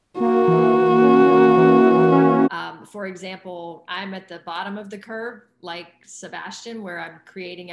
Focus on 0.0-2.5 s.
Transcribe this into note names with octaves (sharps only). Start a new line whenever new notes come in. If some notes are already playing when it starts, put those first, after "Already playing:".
A#3 F#4
E3
E3
C#4
A#3
E3
E3
C#4